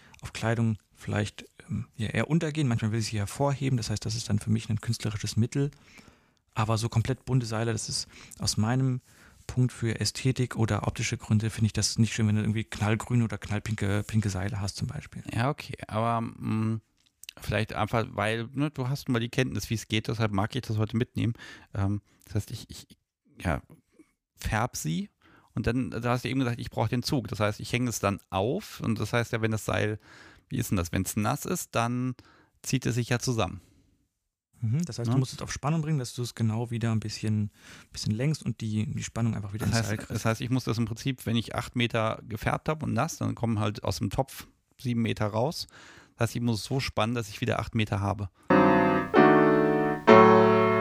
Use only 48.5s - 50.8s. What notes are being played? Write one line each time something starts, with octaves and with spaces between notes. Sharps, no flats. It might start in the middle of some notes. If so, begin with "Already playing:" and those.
Already playing: G2 D#3 F#3 C4
D#3 A3 D4 F#4 A4
A2 F#3 A3